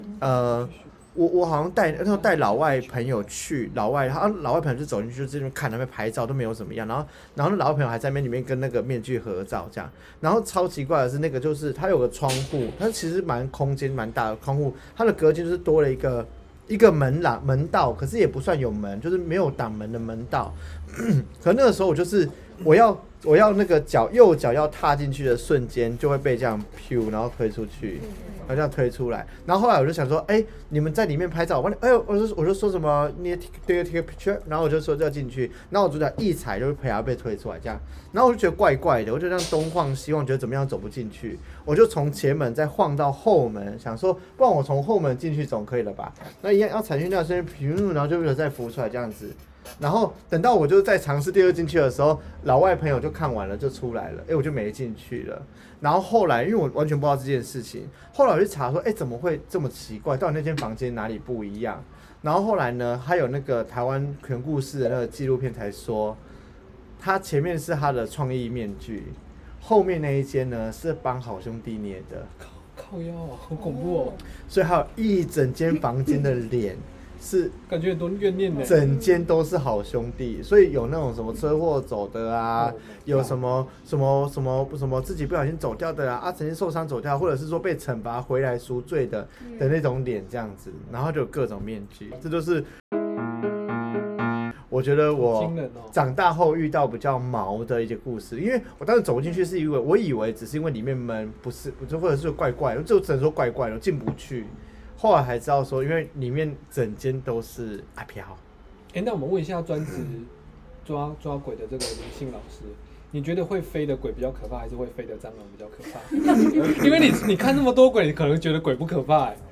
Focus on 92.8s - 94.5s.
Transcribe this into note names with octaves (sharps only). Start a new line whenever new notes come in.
G#3 E4
A#2
G#3
A#2
G#3
A#2